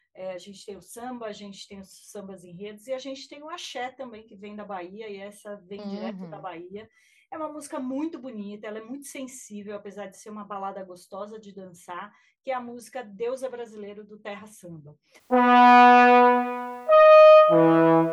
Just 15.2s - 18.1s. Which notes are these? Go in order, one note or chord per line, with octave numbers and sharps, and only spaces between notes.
B3
D#5
E3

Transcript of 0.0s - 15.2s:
é, a gente tem o samba, a gente tem os sambas enredos e a gente tem o axé também, que vem da Bahia, e essa vem uhum. direto da Bahia. É uma música muito bonita, ela é muito sensível, apesar de ser uma balada gostosa de dançar, que é a música Deusa Brasileiro do Terra Samba.